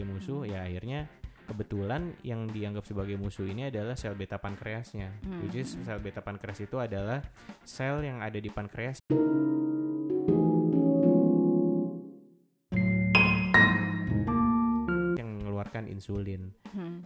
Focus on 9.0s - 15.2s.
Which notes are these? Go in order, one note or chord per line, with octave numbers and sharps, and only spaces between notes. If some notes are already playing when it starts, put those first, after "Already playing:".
C#3 D#4 E4 A#4
F#4
E3 F3 A3 D#4 G4 G#4
C#4 G#4
F3 G#3 B3 F4
D2 A2 F#3 C7
D#7
G#2 F3 A#6
E2 G#2 B2 E4
D2 A#3 A5 D6
F3 F4 F6